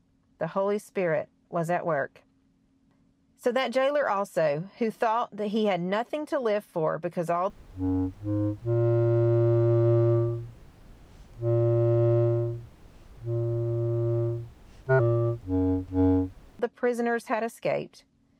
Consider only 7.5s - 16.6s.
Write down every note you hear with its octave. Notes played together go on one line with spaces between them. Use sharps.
F#2
G#2
A#2
A#2
A#2
C3
A#2
F#2
F#2